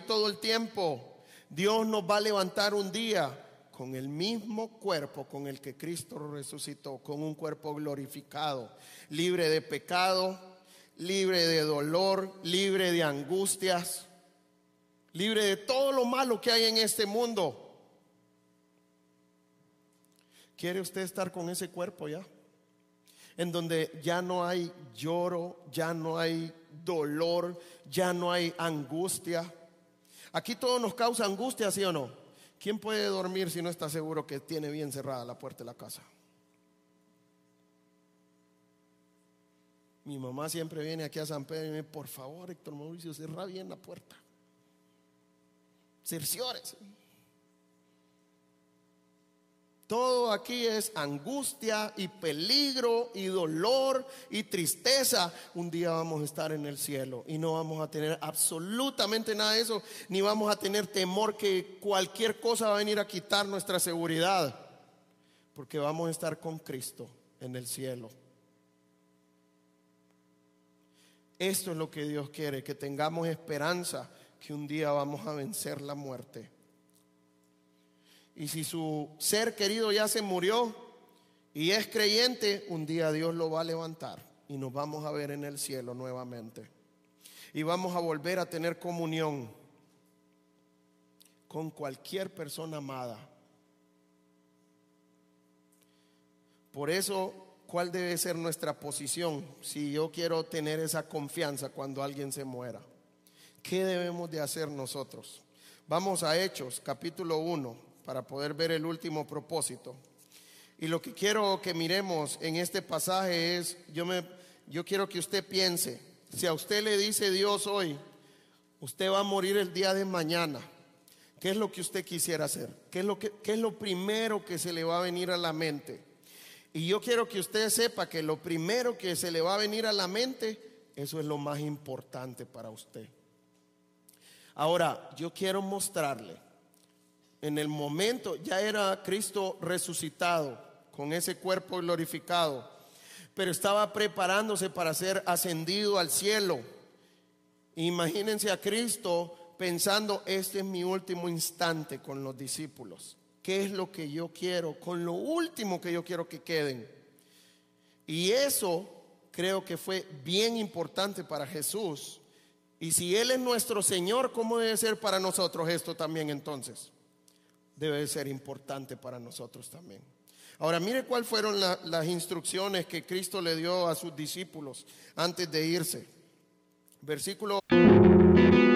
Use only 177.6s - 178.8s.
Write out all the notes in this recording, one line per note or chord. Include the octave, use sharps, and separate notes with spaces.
F3 B3
G#3
G#2 F#3
F2
F2
B3
B3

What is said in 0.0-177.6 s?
todo el tiempo. Dios nos va a levantar un día con el mismo cuerpo con el que Cristo resucitó, con un cuerpo glorificado, libre de pecado, libre de dolor, libre de angustias, libre de todo lo malo que hay en este mundo. ¿Quiere usted estar con ese cuerpo ya? en donde ya no hay lloro, ya no hay dolor, ya no hay angustia. Aquí todo nos causa angustia, ¿sí o no? ¿Quién puede dormir si no está seguro que tiene bien cerrada la puerta de la casa? Mi mamá siempre viene aquí a San Pedro y me dice, por favor, Héctor Mauricio, cierra bien la puerta. Cerciores. Todo aquí es angustia y peligro y dolor y tristeza. Un día vamos a estar en el cielo y no vamos a tener absolutamente nada de eso, ni vamos a tener temor que cualquier cosa va a venir a quitar nuestra seguridad, porque vamos a estar con Cristo en el cielo. Esto es lo que Dios quiere, que tengamos esperanza que un día vamos a vencer la muerte. Y si su ser querido ya se murió y es creyente, un día Dios lo va a levantar y nos vamos a ver en el cielo nuevamente. Y vamos a volver a tener comunión con cualquier persona amada. Por eso ¿Cuál debe ser nuestra posición si yo quiero tener esa confianza cuando alguien se muera? ¿Qué debemos de hacer nosotros? Vamos a Hechos, capítulo 1, para poder ver el último propósito. Y lo que quiero que miremos en este pasaje es, yo, me, yo quiero que usted piense, si a usted le dice Dios hoy, usted va a morir el día de mañana, ¿qué es lo que usted quisiera hacer? ¿Qué es lo, que, qué es lo primero que se le va a venir a la mente? Y yo quiero que usted sepa que lo primero que se le va a venir a la mente, eso es lo más importante para usted. Ahora, yo quiero mostrarle, en el momento, ya era Cristo resucitado con ese cuerpo glorificado, pero estaba preparándose para ser ascendido al cielo. Imagínense a Cristo pensando, este es mi último instante con los discípulos qué es lo que yo quiero, con lo último que yo quiero que queden. Y eso creo que fue bien importante para Jesús. Y si Él es nuestro Señor, ¿cómo debe ser para nosotros esto también entonces? Debe ser importante para nosotros también. Ahora mire cuáles fueron las instrucciones que Cristo le dio a sus discípulos antes de irse. Versículo